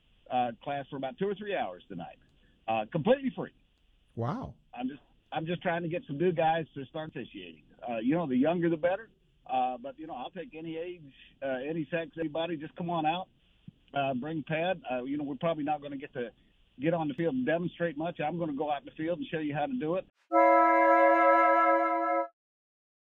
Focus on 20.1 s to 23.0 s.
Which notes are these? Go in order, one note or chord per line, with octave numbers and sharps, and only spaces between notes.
E4 C#5 F5 E6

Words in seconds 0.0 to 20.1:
uh, class for about two or three hours tonight, uh, completely free. Wow. I'm just I'm just trying to get some new guys to start officiating. Uh, you know, the younger the better. Uh, but you know, I'll take any age, uh, any sex, anybody. Just come on out, uh, bring pad. Uh, you know, we're probably not going to get to get on the field and demonstrate much. I'm going to go out in the field and show you how to do it,